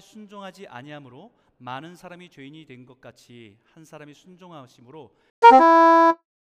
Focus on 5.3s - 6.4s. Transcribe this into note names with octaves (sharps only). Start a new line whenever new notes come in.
A#4
C4
E4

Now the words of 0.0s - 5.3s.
순종하지 아니함으로 많은 사람이 죄인이 된것 같이 한 사람이 순종하심으로